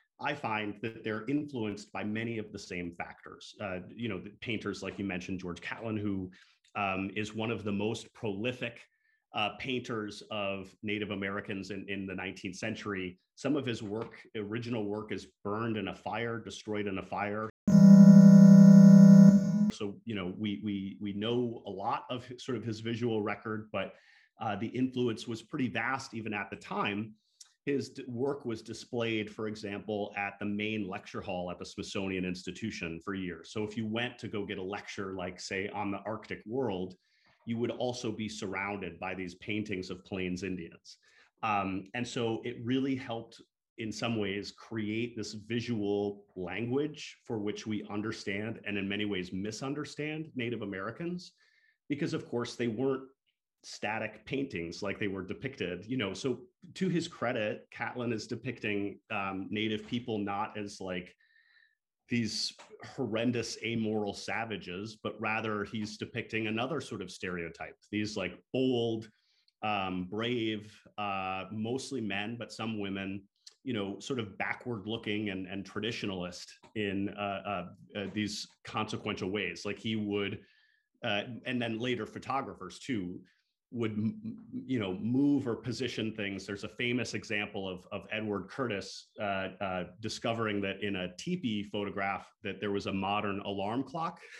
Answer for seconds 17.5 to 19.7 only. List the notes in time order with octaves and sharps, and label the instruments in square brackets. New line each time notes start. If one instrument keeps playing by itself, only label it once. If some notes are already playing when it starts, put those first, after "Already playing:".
[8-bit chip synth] E3 G3 G#3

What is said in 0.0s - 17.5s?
I find that they're influenced by many of the same factors. Uh, you know, painters like you mentioned, George Catlin, who um, is one of the most prolific uh, painters of Native Americans in, in the 19th century. Some of his work, original work, is burned in a fire, destroyed in a fire.